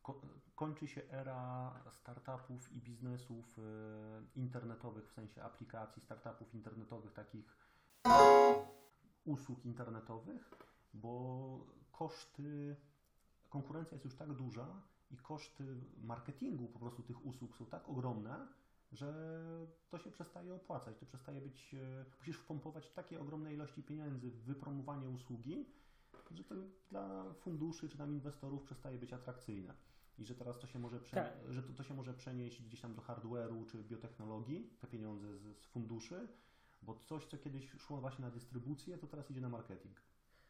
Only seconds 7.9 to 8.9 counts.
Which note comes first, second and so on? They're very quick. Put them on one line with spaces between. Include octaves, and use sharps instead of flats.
B3 F4 C#4 G#4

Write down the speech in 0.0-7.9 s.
kończy się era startupów i biznesów internetowych, w sensie aplikacji, startupów internetowych, takich